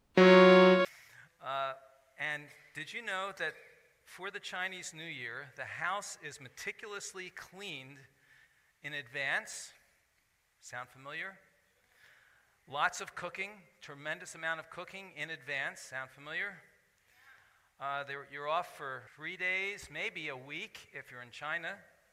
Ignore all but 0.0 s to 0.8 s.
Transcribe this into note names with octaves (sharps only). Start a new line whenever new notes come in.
F#3 F4 C#5